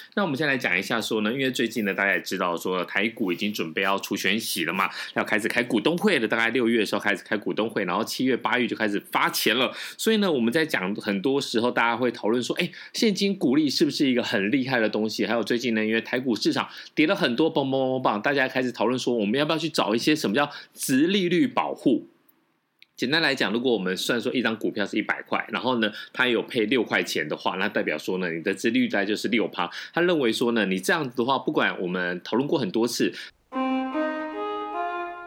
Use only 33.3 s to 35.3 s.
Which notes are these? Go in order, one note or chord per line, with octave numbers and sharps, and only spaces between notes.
C4
D#4
G#4
F4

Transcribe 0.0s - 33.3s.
那我们先来讲一下说呢，因为最近呢，大家也知道说台股已经准备要除权息了嘛，要开始开股东会了。大概六月的时候开始开股东会，然后七月、八月就开始发钱了。所以呢，我们在讲很多时候，大家会讨论说，哎，现金股利是不是一个很厉害的东西？还有最近呢，因为台股市场跌了很多，嘣嘣嘣嘣，大家开始讨论说，我们要不要去找一些什么叫殖利率保护？简单来讲，如果我们算说一张股票是一百块，然后呢，它有配六块钱的话，那代表说呢，你的殖利率大概就是六趴。他认为说呢，你这样子的话，不管我们讨论过很多次，